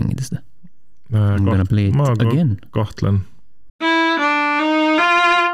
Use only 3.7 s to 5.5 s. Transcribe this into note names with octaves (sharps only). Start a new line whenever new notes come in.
E4
D4
D#4
F4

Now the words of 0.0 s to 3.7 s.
mängida seda ma kahtlen.